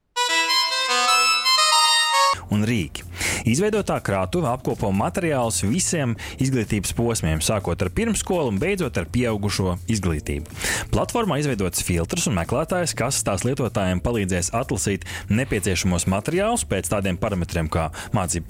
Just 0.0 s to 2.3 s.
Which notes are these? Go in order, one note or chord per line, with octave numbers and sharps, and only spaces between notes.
B4
E4
C6
C5
B3
E6
C6
D#5
A#5
C#5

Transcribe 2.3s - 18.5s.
un rīki. Izveidotā krātuve apkopo materiālus visiem izglītības posmiem, sākot ar pirmskolu un beidzot ar pieaugušo izglītību. Platformā izveidots filtrs un meklētājs, kas tās lietotājiem palīdzēs atlasīt nepieciešamos materiālus pēc tādiem parametriem kā mācību